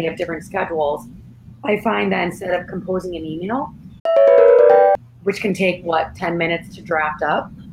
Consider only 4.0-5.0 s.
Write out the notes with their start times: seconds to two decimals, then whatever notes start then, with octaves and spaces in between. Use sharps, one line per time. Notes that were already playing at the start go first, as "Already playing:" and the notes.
4.05 E5
4.16 C#5
4.28 B4
4.38 A#4
4.48 B4
4.59 D5
4.70 G5